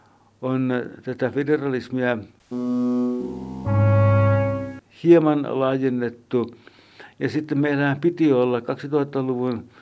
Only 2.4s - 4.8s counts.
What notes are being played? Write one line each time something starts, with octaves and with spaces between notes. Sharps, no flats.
B2
C2
G#2 C#4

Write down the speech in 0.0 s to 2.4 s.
on tätä federalismia